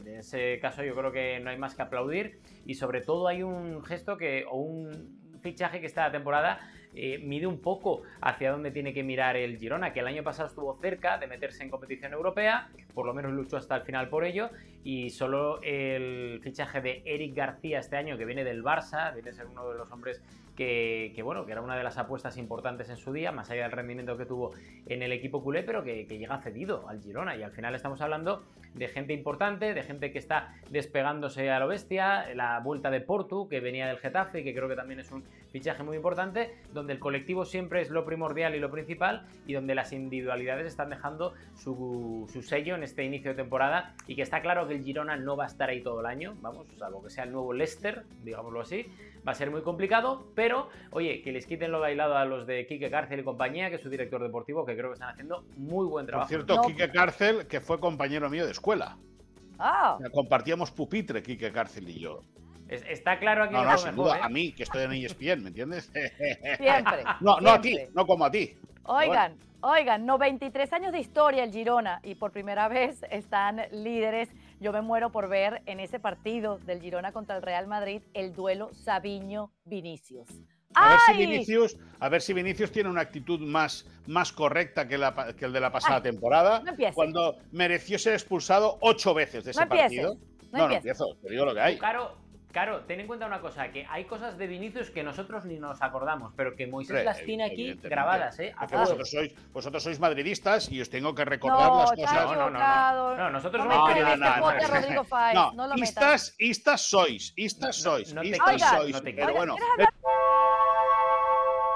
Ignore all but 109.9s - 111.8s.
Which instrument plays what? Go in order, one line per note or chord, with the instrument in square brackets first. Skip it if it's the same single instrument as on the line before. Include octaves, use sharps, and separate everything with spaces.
[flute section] C5 E5 A5 C#6